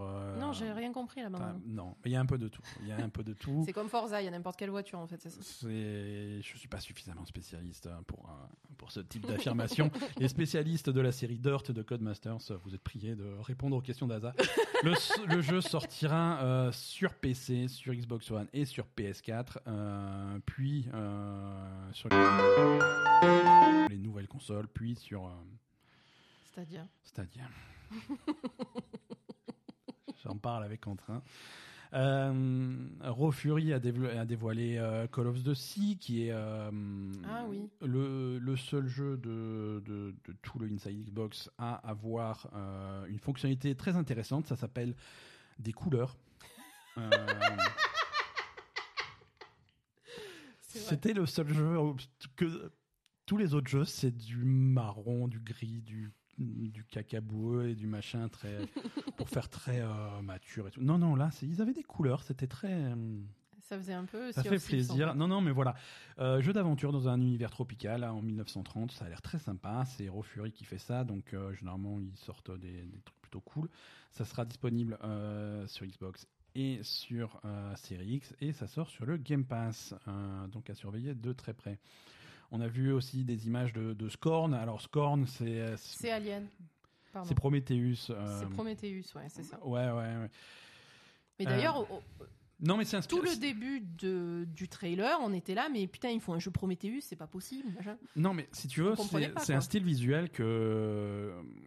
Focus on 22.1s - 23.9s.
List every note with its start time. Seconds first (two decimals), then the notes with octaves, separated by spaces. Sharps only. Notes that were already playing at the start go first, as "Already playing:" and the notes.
22.11 G2
22.25 D#6
22.39 B4
22.57 D3
22.80 F6
23.06 A5
23.22 F3
23.46 A5
23.62 D#4